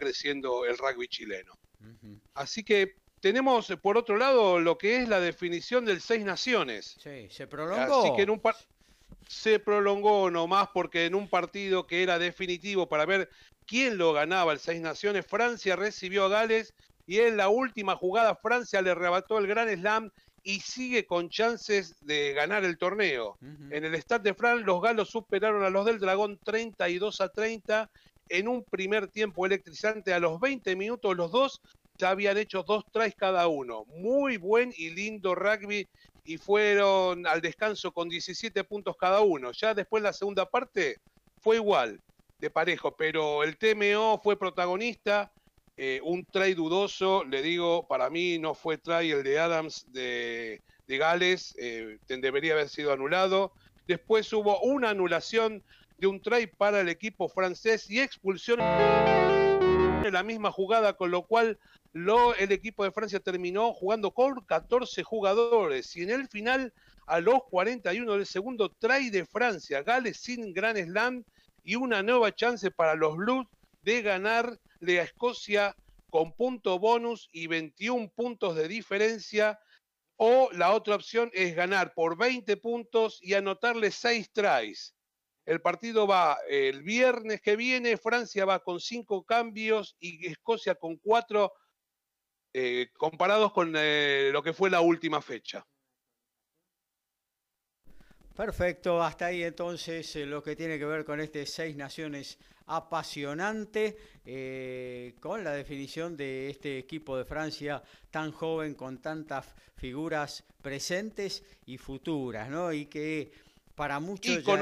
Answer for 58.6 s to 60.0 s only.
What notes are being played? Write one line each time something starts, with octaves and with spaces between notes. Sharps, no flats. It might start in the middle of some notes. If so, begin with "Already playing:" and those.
Already playing: D2 D3 F3 A3
G#4
G4
F#4
G4
D#2 D#3 F#3 F#4
F#4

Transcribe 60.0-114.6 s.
en la misma jugada, con lo cual lo, el equipo de Francia terminó jugando con 14 jugadores y en el final, a los 41 del segundo, try de Francia, Gales sin gran slam y una nueva chance para los Blues de ganar a Escocia con punto bonus y 21 puntos de diferencia. O la otra opción es ganar por 20 puntos y anotarle 6 tries. El partido va el viernes que viene, Francia va con 5 cambios y Escocia con 4 eh, comparados con eh, lo que fue la última fecha. Perfecto, hasta ahí entonces eh, lo que tiene que ver con este Seis Naciones apasionante, con la definición de este equipo de Francia tan joven, con tantas figuras presentes y futuras, ¿no? Y que para muchos... Y con